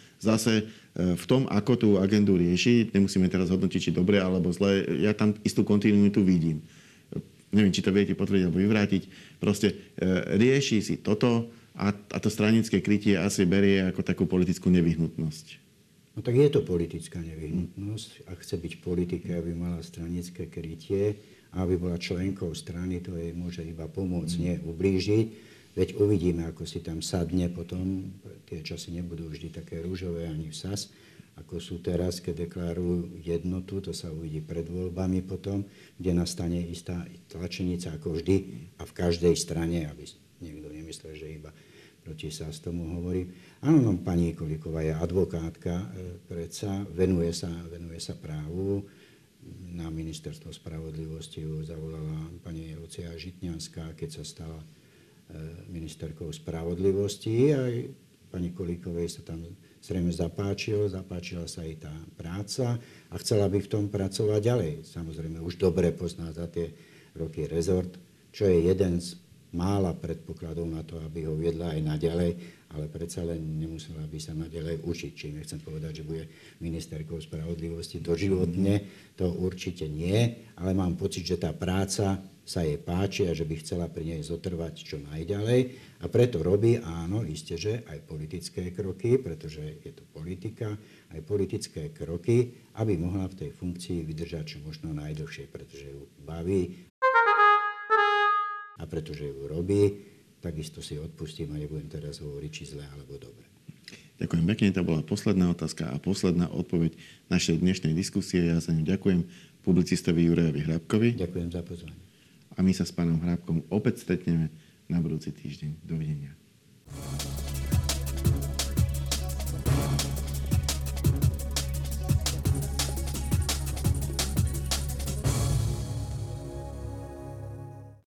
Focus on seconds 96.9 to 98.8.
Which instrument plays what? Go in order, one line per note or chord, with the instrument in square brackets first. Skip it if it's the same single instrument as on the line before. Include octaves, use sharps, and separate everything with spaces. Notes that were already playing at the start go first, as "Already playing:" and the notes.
[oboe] C5
A#4
G#4
G#4
A4
G#4